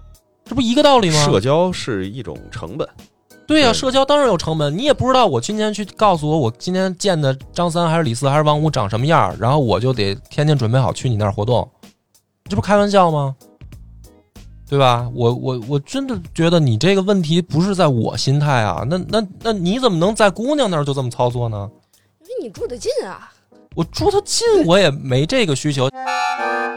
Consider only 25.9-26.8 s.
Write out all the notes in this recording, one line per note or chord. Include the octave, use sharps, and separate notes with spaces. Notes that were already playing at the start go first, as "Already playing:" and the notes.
C4
F#5 G#5 A5 D6 E6 F6
A#3 B3 F4 D5 G5 G#5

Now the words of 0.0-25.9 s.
这不一个道理吗？社交是一种成本，对呀、对社交当然有成本，你也不知道我今天去告诉我我今天见的张三还是李四还是王五长什么样，然后我就得天天准备好去你那儿活动，这不开玩笑吗？对吧？我我我真的觉得你这个问题不是在我心态啊，那那那你怎么能在姑娘那儿就这么操作呢？因为你住得近啊。我住得近，我也没这个需求。